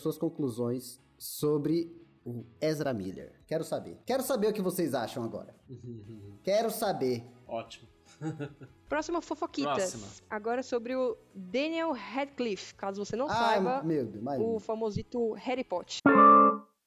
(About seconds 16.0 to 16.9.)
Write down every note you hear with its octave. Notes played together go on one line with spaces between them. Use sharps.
G#3 C#4 A4 C5 D5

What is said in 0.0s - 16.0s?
suas conclusões sobre o Ezra Miller. Quero saber. Quero saber o que vocês acham agora. Quero saber. Ótimo. Próxima fofoquitas. Próxima. Agora sobre o Daniel Radcliffe. Caso você não Ah, saiba, meu Deus, mais o famosito Harry Potter.